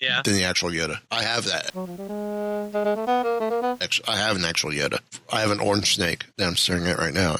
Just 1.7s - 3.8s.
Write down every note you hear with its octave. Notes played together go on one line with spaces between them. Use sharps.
F#3
F3
G3
G#3
G#3
G#3
A3
B3
A#3
A3
A#3
B3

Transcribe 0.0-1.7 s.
Yeah. Than the actual Yoda. I have that.